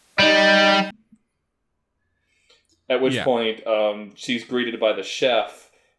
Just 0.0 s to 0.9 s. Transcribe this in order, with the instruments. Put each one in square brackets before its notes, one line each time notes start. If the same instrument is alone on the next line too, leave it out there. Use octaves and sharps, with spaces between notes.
[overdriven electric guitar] G3 [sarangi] D#4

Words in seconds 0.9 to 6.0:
At which Yeah. point, um, she's greeted by the chef